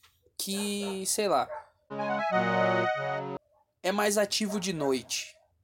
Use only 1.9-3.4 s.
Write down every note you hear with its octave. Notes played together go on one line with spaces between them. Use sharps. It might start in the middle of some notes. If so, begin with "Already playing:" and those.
Already playing: C#3 G#3
G#5
F#5
E5 G#5
A#2 F#3 D#5 F#5
C#3 F#3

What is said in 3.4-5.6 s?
é mais ativo de noite.